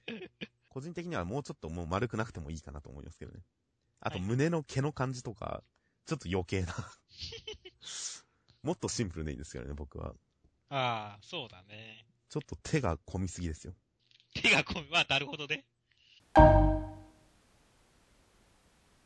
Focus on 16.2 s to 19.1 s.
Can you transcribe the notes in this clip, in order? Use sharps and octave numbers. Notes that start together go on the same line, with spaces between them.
G1 D#4 G5